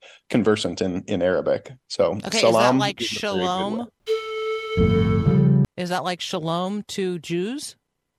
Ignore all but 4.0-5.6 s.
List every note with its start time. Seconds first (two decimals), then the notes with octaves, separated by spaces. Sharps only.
4.08 A4
4.77 G1 F2 A2
5.25 C#3 F3 G3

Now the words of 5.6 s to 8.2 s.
Is that like shalom to Jews?